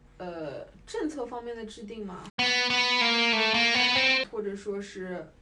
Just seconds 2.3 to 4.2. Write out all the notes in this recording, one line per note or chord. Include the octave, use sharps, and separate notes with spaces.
B3
B3
A#3
A3
A#3
B3
C4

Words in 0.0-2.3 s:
呃政策方面的制定吗？